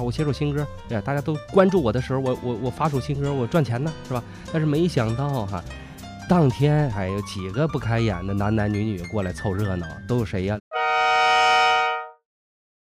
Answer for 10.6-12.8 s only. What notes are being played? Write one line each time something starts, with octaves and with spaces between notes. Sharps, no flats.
A#4 D#5 F#5